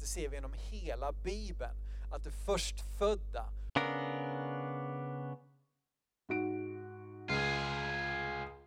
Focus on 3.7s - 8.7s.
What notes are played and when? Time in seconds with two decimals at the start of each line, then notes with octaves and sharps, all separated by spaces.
3.76 C#3 B3 D4 A#4
6.29 G#2 F#4 D7
7.30 C#2 F4 G#4